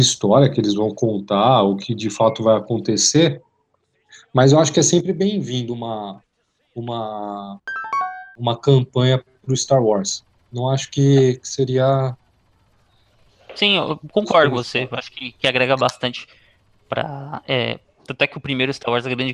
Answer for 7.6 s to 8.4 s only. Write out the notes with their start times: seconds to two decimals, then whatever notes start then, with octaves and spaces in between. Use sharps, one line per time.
7.67 G6
7.76 E6
7.84 A5
7.93 C#6
8.01 F#5